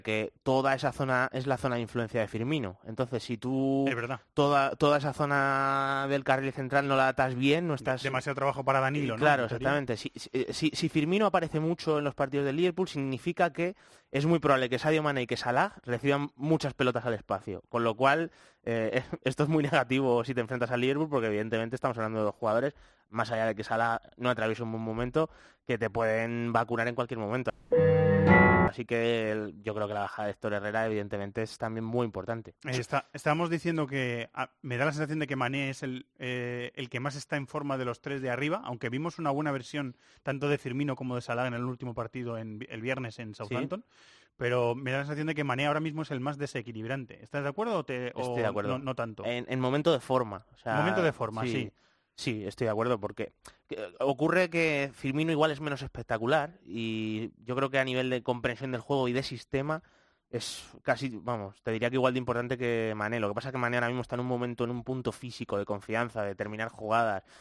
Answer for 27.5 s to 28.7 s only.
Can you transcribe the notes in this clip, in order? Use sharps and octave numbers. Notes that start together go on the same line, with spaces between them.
G2 D#3 B4
B1 F2 B6